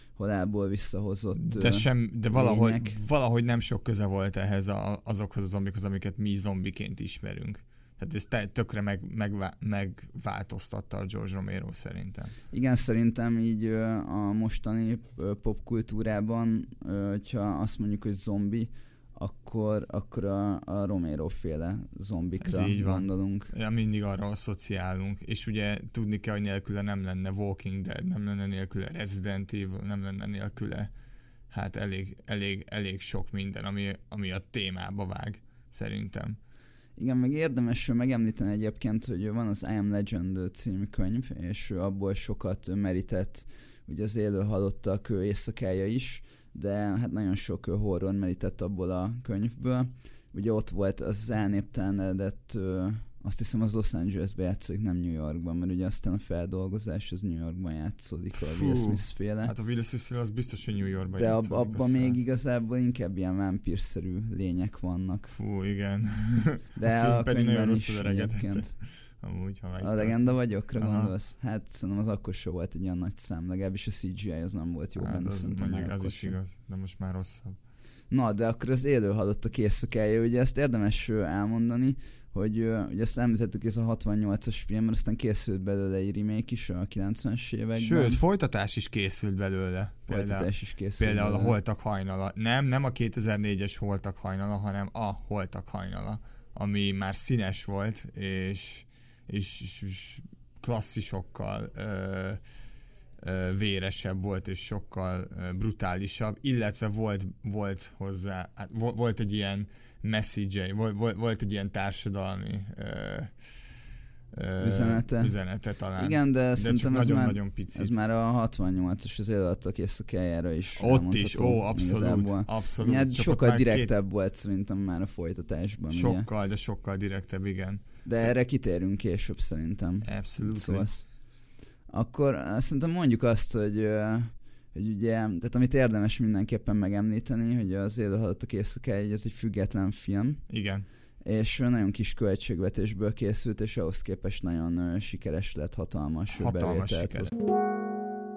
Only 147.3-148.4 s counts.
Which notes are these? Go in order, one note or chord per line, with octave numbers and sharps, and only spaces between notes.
A#3
G#3
F#4